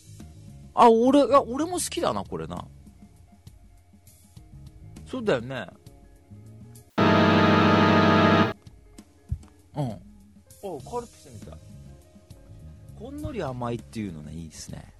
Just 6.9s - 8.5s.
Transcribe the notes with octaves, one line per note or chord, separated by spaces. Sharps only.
G2 A#2 E3 G#3 A3 D#4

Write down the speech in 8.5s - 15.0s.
うん。あ、カルピスみたい。ほんのり甘いっていうのね、いいですね。